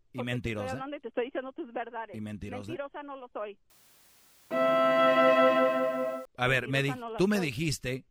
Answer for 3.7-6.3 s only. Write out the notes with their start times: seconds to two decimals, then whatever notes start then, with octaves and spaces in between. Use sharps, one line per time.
4.53 C4 E5